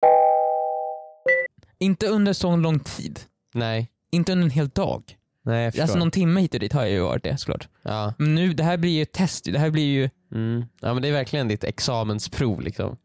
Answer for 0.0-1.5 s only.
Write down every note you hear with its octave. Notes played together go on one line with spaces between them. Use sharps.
B4 D#5 G5 G#5
C5 B6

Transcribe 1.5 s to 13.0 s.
Inte under så lång tid. Nej. Inte under en hel dag. Nej jag förstår. Alltså någon timme hit och dit har jag ju varit det såklart. ja. Men nu, det här blir ju ett test. Det här blir ju Mm. ja men det är verkligen ditt examensprov liksom.